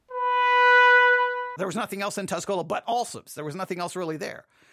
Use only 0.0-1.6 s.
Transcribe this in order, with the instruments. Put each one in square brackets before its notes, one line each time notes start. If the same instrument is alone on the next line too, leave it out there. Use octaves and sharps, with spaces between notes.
[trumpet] B4